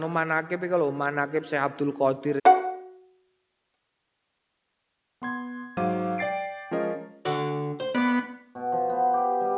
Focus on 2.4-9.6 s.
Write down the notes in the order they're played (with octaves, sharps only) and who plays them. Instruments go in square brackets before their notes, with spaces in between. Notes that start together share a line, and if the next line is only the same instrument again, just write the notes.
[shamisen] F#4 F#5
[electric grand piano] B3 C6 G#6
G#2 F#3 C5 F5 D6 D#7
D5 G5 A6 C7 D7
F3 G#3 C#4 A#4 D#5
[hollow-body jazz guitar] D3 F#4 D5
C5
[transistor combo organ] B3 [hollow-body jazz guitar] D5
[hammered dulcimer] B2
F3
B3
G4
G3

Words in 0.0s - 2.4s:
ana manakib iku lho manakib Syekh Abdul Qadir